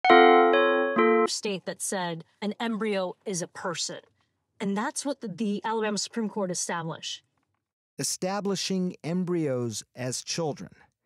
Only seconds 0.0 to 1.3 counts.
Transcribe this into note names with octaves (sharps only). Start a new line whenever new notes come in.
F#5
C4 F4 A4 F5
C#5
A#3 F4 A4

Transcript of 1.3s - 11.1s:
state that said an embryo is a person. And that's what the, the Alabama Supreme Court established. Establishing embryos as children.